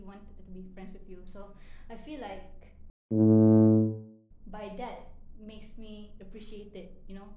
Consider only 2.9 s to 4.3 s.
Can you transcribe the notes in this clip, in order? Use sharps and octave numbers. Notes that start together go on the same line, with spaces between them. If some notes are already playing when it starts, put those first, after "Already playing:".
A2